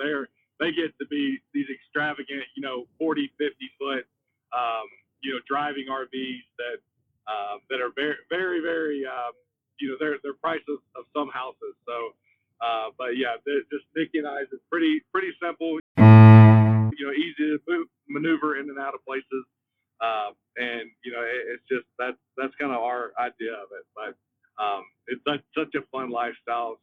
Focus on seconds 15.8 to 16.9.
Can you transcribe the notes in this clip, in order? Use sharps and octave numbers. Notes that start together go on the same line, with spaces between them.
A2